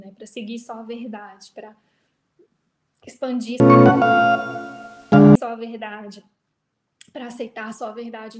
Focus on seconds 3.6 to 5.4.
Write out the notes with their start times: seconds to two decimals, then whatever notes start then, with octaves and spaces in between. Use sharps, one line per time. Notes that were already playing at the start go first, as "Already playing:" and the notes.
Already playing: B2 A3 C#4 F4
3.70 C#6
3.86 F#5
4.02 F5
5.12 D3 G#3 F5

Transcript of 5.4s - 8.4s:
só a verdade, para aceitar só a verdade